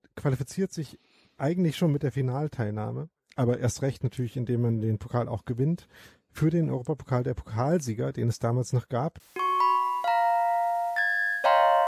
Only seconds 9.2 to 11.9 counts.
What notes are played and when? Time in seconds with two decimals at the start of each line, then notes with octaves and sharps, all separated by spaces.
9.36 F#4 C#6
9.60 B5
10.04 F5 A#5
10.96 G#6 A6
11.44 C#5 D#5 F5 G5 A#5 C6